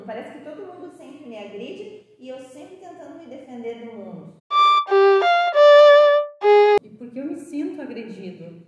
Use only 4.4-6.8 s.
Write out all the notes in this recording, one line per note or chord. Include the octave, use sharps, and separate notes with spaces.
D6
G4
F5
D5
G#4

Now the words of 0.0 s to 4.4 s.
Parece que todo mundo sempre me agride e eu sempre tentando me defender do mundo.